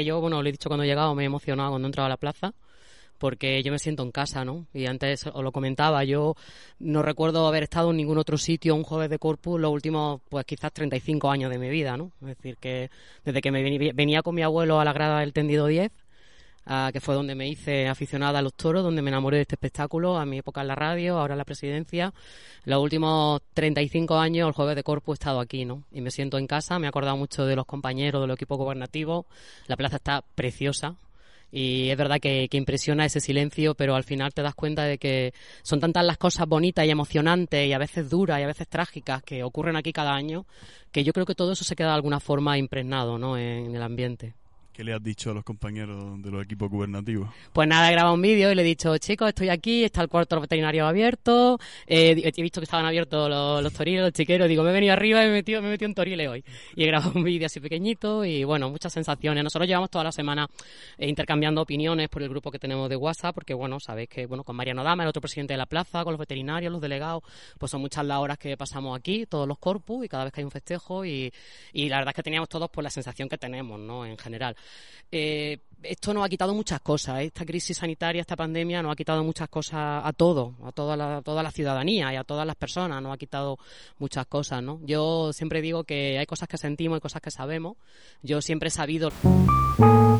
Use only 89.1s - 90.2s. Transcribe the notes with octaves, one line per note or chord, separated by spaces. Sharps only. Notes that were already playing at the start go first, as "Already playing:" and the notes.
F2 C#3 F#3
C2 D6
A2 A#3 A4 G#5 D#6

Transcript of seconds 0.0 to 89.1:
yo, bueno, lo he dicho cuando he llegado, me he emocionado cuando he entrado a la plaza porque yo me siento en casa, ¿no? Y antes os lo comentaba, yo no recuerdo haber estado en ningún otro sitio un jueves de Corpus los últimos, pues quizás 35 años de mi vida, ¿no? Es decir, que desde que me venía con mi abuelo a la grada del tendido 10, que fue donde me hice aficionada a los toros, donde me enamoré de este espectáculo, a mi época en la radio, ahora en la presidencia. Los últimos 35 años, el jueves de Corpus, he estado aquí, ¿no? Y me siento en casa, me he acordado mucho de los compañeros del equipo gobernativo. La plaza está preciosa, y es verdad que, que, impresiona ese silencio, pero al final te das cuenta de que son tantas las cosas bonitas y emocionantes y a veces duras y a veces trágicas que ocurren aquí cada año, que yo creo que todo eso se queda de alguna forma impregnado ¿no? en el ambiente. ¿Qué le has dicho a los compañeros de los equipos gubernativos? Pues nada, he grabado un vídeo y le he dicho, chicos, estoy aquí, está el cuarto veterinario abierto, eh, he visto que estaban abiertos los, toriles, los chiqueros, digo, me he venido arriba y me he metido, me he metido en torile hoy. Y he grabado un vídeo así pequeñito y bueno, muchas sensaciones. Nosotros llevamos toda la semana eh, intercambiando opiniones por el grupo que tenemos de WhatsApp, porque bueno, sabéis que bueno, con Mariano Dama, el otro presidente de la plaza, con los veterinarios, los delegados, pues son muchas las horas que pasamos aquí, todos los corpus y cada vez que hay un festejo y, y la verdad es que teníamos todos por la sensación que tenemos, ¿no? En general. Eh, esto nos ha quitado muchas cosas. ¿eh? Esta crisis sanitaria, esta pandemia nos ha quitado muchas cosas a todos, a toda la, toda la ciudadanía y a todas las personas. Nos ha quitado muchas cosas, ¿no? Yo siempre digo que hay cosas que sentimos y cosas que sabemos. Yo siempre he sabido